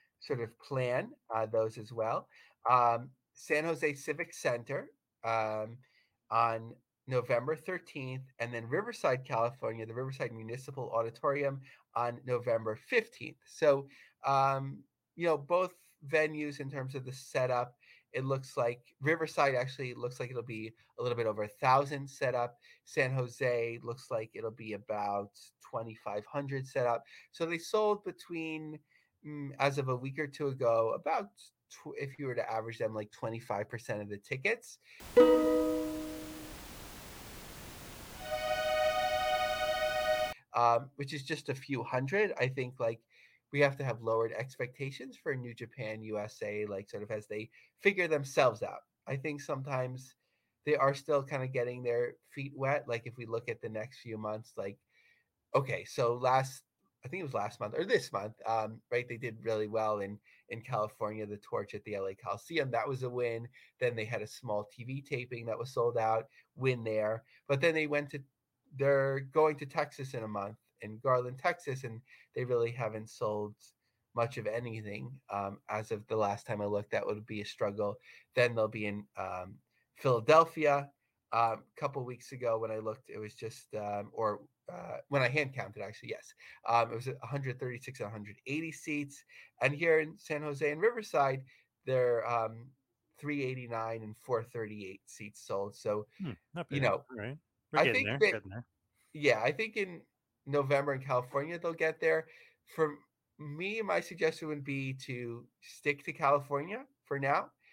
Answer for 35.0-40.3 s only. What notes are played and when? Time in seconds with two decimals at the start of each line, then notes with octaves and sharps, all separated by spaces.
35.17 D#4 B4
38.13 D#5 F#5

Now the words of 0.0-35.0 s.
sort of plan uh, those as well. Um, San Jose Civic Center um, on November 13th, and then Riverside, California, the Riverside Municipal Auditorium on November 15th. So, um, you know, both venues in terms of the setup, it looks like Riverside actually looks like it'll be a little bit over a thousand set up. San Jose looks like it'll be about 2,500 set up. So they sold between, mm, as of a week or two ago, about if you were to average them like 25% of the tickets,